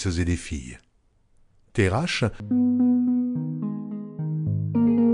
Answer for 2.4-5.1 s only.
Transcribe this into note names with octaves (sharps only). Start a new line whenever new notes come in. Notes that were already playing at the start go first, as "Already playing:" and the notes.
Already playing: G#2
B3
B3
B3
D#3
G#3
G#3
D#3
G#2
A#3 A#4
G#4
A#3 A#4